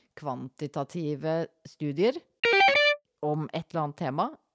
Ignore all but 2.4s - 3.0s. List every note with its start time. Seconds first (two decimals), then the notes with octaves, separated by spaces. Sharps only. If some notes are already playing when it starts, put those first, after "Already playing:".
2.45 A#4
2.53 G4
2.60 G5
2.68 C#5
2.76 D5